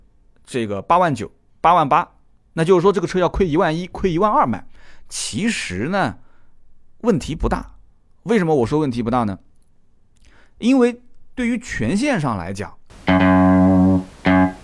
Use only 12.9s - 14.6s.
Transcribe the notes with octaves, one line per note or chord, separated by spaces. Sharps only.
F#2
F#2
F#2